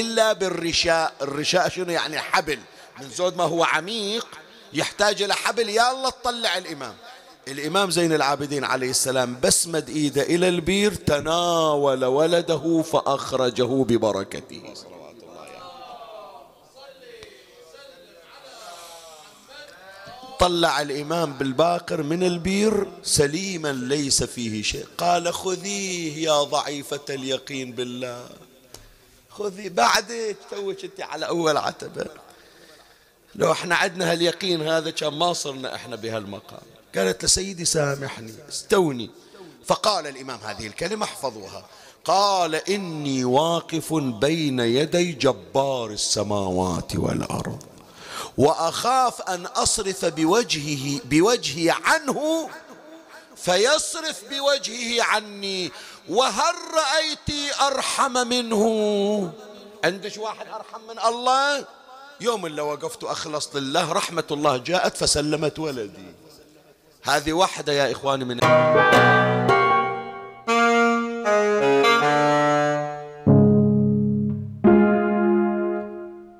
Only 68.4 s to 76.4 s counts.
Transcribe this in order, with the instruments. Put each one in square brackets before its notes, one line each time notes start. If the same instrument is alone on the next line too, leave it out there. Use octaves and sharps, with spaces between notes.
[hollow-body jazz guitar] B2 D#3
[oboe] G4 [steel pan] A4 B4 G#5
[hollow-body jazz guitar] B1 B2 B3 [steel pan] C#5 F#5
[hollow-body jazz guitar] A#3 [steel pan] G4 F5 [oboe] C#6
[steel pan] G5
[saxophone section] A#3
G#3
C#3
A#3
D3
[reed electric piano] G#2 C#3 G#3
[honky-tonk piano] G#3 F4